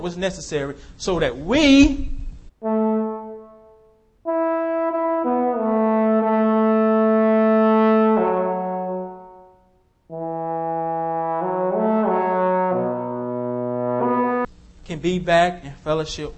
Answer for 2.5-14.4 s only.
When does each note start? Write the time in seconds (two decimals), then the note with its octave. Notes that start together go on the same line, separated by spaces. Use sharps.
2.64 A3
4.27 E4
4.91 E4
5.25 B3
5.57 A3
6.22 A3
8.17 F#3
10.12 E3
11.42 F#3
11.75 A3
12.07 F#3
12.73 B2
14.02 B3